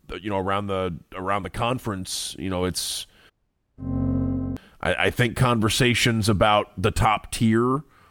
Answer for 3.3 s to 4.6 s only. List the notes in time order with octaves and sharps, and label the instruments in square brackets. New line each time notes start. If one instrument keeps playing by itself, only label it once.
[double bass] F#1 C4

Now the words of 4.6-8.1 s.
I, I think conversations about the top tier